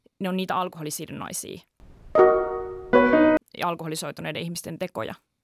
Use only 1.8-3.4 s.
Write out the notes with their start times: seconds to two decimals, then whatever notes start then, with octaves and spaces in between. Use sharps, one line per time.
2.15 F#4 A#4 D#5
2.93 B3 F#4 B4 C#5
3.13 D#4